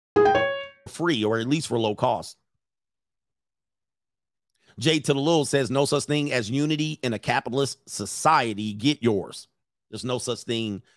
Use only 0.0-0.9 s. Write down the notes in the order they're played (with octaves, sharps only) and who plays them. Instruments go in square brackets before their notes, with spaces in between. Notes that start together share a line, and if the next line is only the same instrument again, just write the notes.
[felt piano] G#4
G5
C#5